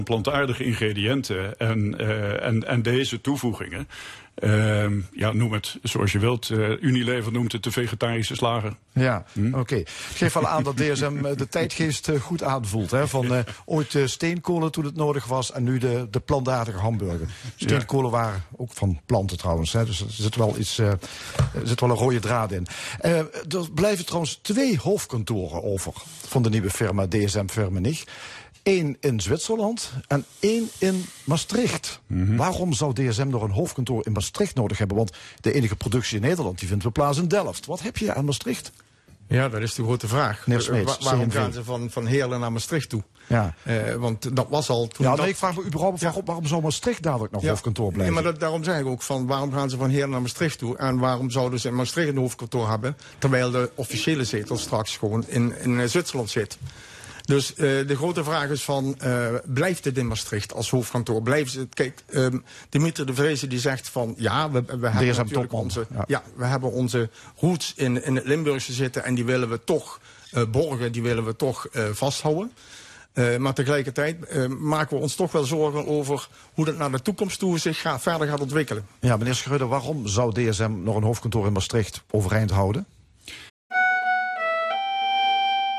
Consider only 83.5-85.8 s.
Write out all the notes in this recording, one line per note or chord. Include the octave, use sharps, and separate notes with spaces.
F#5
F#5
E5
G5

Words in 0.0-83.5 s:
plantaardige ingrediënten en, uh, en, en deze toevoegingen, uh, ja, noem het zoals je wilt. Uh, Unilever noemt het de vegetarische slager. Ja, Hm? oké. Okay. Geef al aan dat DSM eh, de tijdgeest eh, goed aanvoelt. Hè? Van uh, ooit steenkolen toen het nodig was en nu de, de plantaardige hamburger. Steenkolen waren ook van planten trouwens. Hè? Dus er zit wel, iets, er zit wel een rode draad in. Er blijven trouwens twee hoofdkantoren over van de nieuwe firma DSM Firmenich. Eén in Zwitserland en één in Maastricht. Mm -hmm. Waarom zou DSM nog een hoofdkantoor in Maastricht nodig hebben? Want de enige productie in Nederland die vindt we plaats in Delft. Wat heb je aan Maastricht? Ja, dat is de grote vraag. Smeets, Wa waarom gaan ze van, van Heerlen naar Maastricht toe? Ja. Uh, want dat was al toen. Ja, dat... ik vraag me überhaupt ja. waarom, waarom zou Maastricht dadelijk nog ja. hoofdkantoor blijven? Ja, maar dat, daarom zeg ik ook van waarom gaan ze van Heerlen naar Maastricht toe? En waarom zouden ze in Maastricht een hoofdkantoor hebben? Terwijl de officiële zetel straks gewoon in, in Zwitserland zit. Dus uh, de grote vraag is van, uh, blijft het in Maastricht als hoofdkantoor? Blijven ze, kijk, um, Dimitri de Vreese die zegt van, ja, we, we hebben DSM natuurlijk onze, ja. ja. we hebben onze roots in, in het Limburgse zitten en die willen we toch uh, borgen, die willen we toch vasthouden. Uh, maar tegelijkertijd uh, maken we ons toch wel zorgen over hoe dat naar de toekomst toe zich gaat, verder gaat ontwikkelen. Ja, meneer Schreuder, waarom zou DSM nog een hoofdkantoor in Maastricht overeind houden?